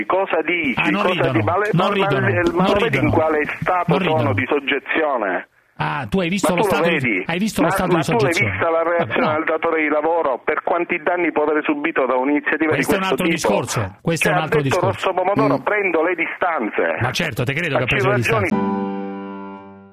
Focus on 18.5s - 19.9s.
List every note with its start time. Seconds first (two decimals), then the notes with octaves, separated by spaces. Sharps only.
18.51 G2 G3 B4 G5 B5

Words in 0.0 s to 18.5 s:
Cosa dici? Ah, non cosa ridono. Di... Ma, non ma, ridono. ma, ma non vedi in quale stato sono di soggezione? Ah, tu hai visto ma lo tu stato vedi? hai visto ma, lo stato ma di tu l'hai soggezione? vista la reazione No. del datore di lavoro per quanti danni può aver subito da un'iniziativa Questo è di un questo altro tipo? discorso, questo Cioè, è un altro ha detto discorso. Rosso Pomodoro, Mm. prendo le distanze. Ma certo, te credo Ma che ha ci preso le distanze.